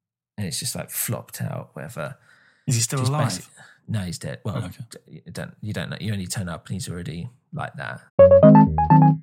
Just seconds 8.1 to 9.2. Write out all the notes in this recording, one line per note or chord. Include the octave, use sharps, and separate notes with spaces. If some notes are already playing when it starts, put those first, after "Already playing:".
F#2 C#5
C#5
D#3 G#3 C4 D#5
A5
D#2
G#5
D#3 F#3 C4 A5
G#5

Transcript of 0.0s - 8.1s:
and it's just like flopped out, whatever. Is he still Just alive? no, he's dead. Well, Okay. you don't you don't know. You only turn up and he's already like that.